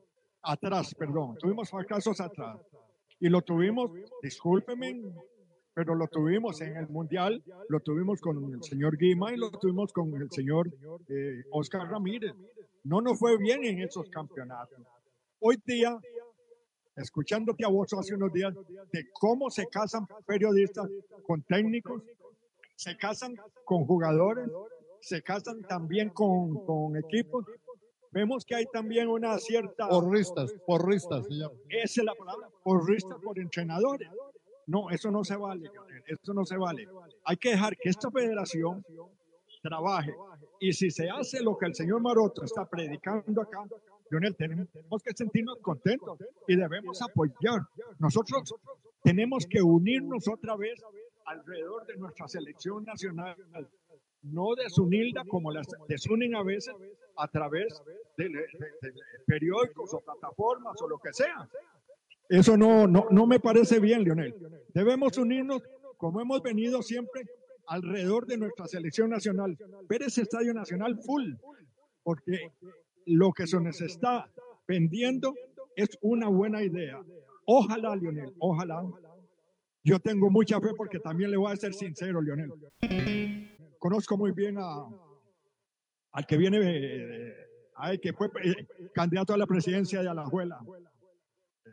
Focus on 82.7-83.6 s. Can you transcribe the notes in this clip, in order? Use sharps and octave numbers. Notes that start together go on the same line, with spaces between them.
A#3
F#3
C3
G#3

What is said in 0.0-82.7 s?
atrás, perdón, tuvimos fracasos atrás. Y lo tuvimos, discúlpeme, pero lo tuvimos en el Mundial, lo tuvimos con el señor Guima y lo tuvimos con el señor eh, Oscar Ramírez. No nos fue bien en esos campeonatos. Hoy día, escuchándote a vos hace unos días, de cómo se casan periodistas con técnicos, se casan con jugadores, se casan también con, con equipos, vemos que hay también una cierta... Porristas, porristas. Esa es la palabra, porristas por entrenadores. No, eso no se vale, eso no se vale. Hay que dejar que esta federación trabaje. Y si se hace lo que el señor Maroto está predicando acá, Lionel, tenemos que sentirnos contentos y debemos apoyar. Nosotros tenemos que unirnos otra vez alrededor de nuestra selección nacional, no desunirla como las desunen a veces a través de periódicos o plataformas o lo que sea. Eso no, no, no me parece bien, Lionel. Debemos unirnos como hemos venido siempre alrededor de nuestra selección nacional. Ver ese estadio nacional full, porque lo que se nos está vendiendo es una buena idea. Ojalá, Lionel, ojalá. Yo tengo mucha fe porque también le voy a ser sincero, Lionel.